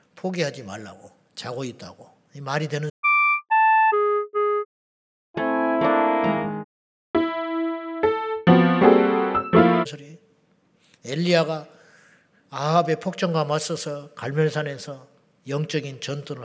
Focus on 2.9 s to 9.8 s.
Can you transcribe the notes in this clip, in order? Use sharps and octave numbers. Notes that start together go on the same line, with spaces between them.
D6
A5
G#4
G#4
A3 C4 E4 G#5
A3 A#3 D4
D#3 G#3 A#5
E4
A4
F3 B3 C4 F#4
G3 A#3 C4 F#4 G#4 A4
E6
F3 A3 A#3 E4 F4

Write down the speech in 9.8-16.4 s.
소리예요. 엘리야가 아합의 폭정과 맞서서 갈멜산에서 영적인 전투를